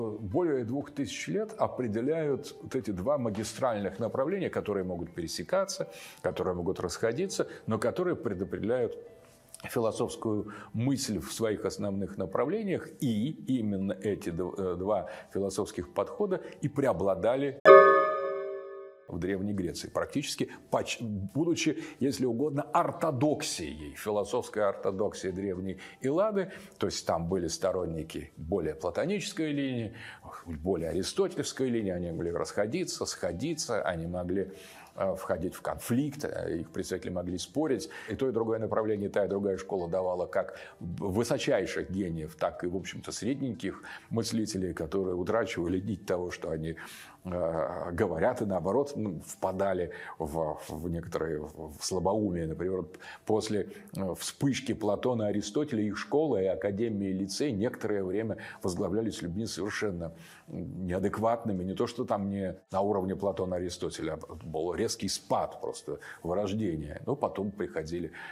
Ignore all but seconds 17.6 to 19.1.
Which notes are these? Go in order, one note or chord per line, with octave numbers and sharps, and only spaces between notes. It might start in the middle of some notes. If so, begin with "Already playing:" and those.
G4 A4 C#5 D#5